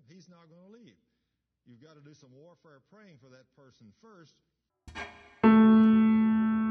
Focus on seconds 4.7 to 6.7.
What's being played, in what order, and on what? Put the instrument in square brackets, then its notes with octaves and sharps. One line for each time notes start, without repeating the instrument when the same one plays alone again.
[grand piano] A3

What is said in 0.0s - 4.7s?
He's not going to leave. You've got to do some warfare praying for that person first.